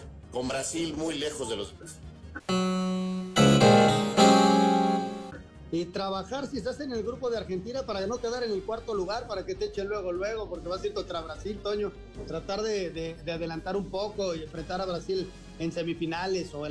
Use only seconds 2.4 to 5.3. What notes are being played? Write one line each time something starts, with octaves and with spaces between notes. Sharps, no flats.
F#3
C#2 F3 E4 E5 F#5
D#2 A#2 D#3 G#3 C5
D#4
F#3 G#3 C4 C#4 G4 G#4